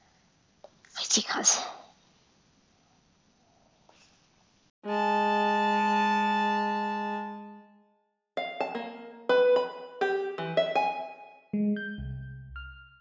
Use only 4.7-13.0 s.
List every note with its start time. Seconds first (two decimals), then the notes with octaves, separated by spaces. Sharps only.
4.86 G#3 A5
8.37 F5
8.61 A5
8.75 A#3
9.29 B4
9.56 B5
10.01 G4
10.38 E3
10.57 E5
10.75 G#5
11.53 G#3
11.76 G6
11.98 C2
12.56 F6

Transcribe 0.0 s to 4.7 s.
Richtig krass.